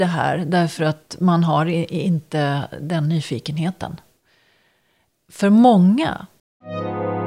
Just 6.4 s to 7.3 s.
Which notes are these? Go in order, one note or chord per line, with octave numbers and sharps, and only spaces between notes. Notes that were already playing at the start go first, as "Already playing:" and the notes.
G#2 F3 B3 D#5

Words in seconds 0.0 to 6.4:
det här därför att man har inte den nyfikenheten. För många